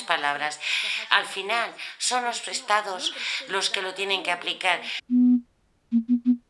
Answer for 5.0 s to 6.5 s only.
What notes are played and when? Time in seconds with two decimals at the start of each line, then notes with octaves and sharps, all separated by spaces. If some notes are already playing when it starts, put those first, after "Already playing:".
5.10 B3
5.92 A#3
6.08 B3
6.25 B3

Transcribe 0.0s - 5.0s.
palabras, al final son los estados los que lo tienen que aplicar.